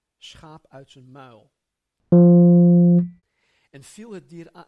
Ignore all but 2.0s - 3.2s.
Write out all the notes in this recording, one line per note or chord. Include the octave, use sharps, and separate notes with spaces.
F3